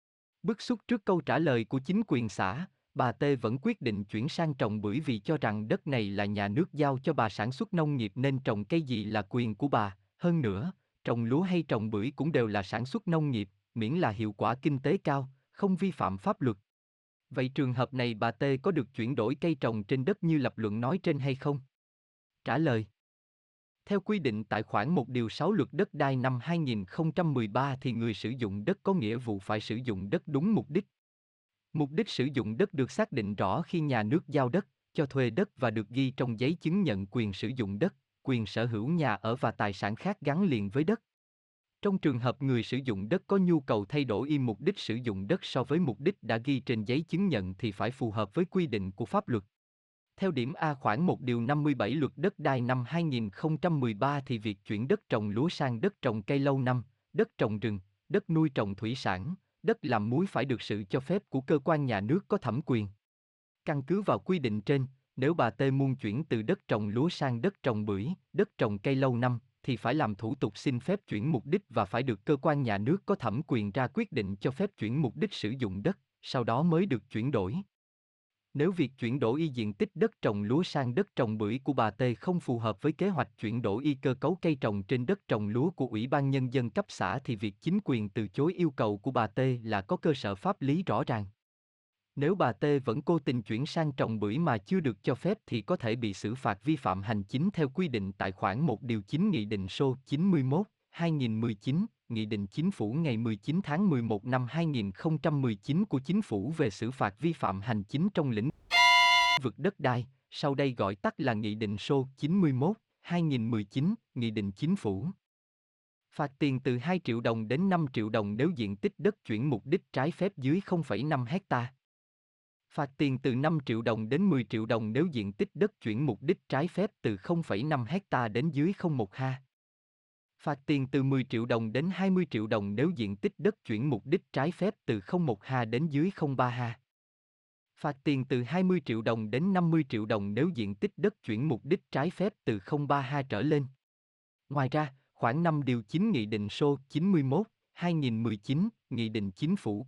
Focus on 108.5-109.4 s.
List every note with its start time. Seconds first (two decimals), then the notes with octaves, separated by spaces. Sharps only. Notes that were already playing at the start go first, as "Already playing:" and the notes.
108.71 F5 B5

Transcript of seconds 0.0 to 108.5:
Bức xúc trước câu trả lời của chính quyền xã, bà T vẫn quyết định chuyển sang trồng bưởi vì cho rằng đất này là nhà nước giao cho bà sản xuất nông nghiệp nên trồng cây gì là quyền của bà, hơn nữa, trồng lúa hay trồng bưởi cũng đều là sản xuất nông nghiệp, miễn là hiệu quả kinh tế cao, không vi phạm pháp luật. Vậy trường hợp này bà T có được chuyển đổi cây trồng trên đất như lập luận nói trên hay không? Trả lời theo quy định tại khoản 1 điều 6 luật đất đai năm 2013 thì người sử dụng đất có nghĩa vụ phải sử dụng đất đúng mục đích, Mục đích sử dụng đất được xác định rõ khi nhà nước giao đất, cho thuê đất và được ghi trong giấy chứng nhận quyền sử dụng đất, quyền sở hữu nhà ở và tài sản khác gắn liền với đất. Trong trường hợp người sử dụng đất có nhu cầu thay đổi y mục đích sử dụng đất so với mục đích đã ghi trên giấy chứng nhận thì phải phù hợp với quy định của pháp luật. Theo điểm A khoảng 1 điều 57 luật đất đai năm 2013 thì việc chuyển đất trồng lúa sang đất trồng cây lâu năm, đất trồng rừng, đất nuôi trồng thủy sản, đất làm muối phải được sự cho phép của cơ quan nhà nước có thẩm quyền. Căn cứ vào quy định trên, nếu bà T muốn chuyển từ đất trồng lúa sang đất trồng bưởi, đất trồng cây lâu năm, thì phải làm thủ tục xin phép chuyển mục đích và phải được cơ quan nhà nước có thẩm quyền ra quyết định cho phép chuyển mục đích sử dụng đất, sau đó mới được chuyển đổi. Nếu việc chuyển đổi y diện tích đất trồng lúa sang đất trồng bưởi của bà T không phù hợp với kế hoạch chuyển đổi y cơ cấu cây trồng trên đất trồng lúa của Ủy ban Nhân dân cấp xã thì việc chính quyền từ chối yêu cầu của bà T là có cơ sở pháp lý rõ ràng. Nếu bà T vẫn cố tình chuyển sang trồng bưởi mà chưa được cho phép thì có thể bị xử phạt vi phạm hành chính theo quy định tại khoản 1 điều 9 Nghị định số 91, 2019, Nghị định Chính phủ ngày 19 tháng 11 năm 2019 của Chính phủ về xử phạt vi phạm hành chính trong lĩnh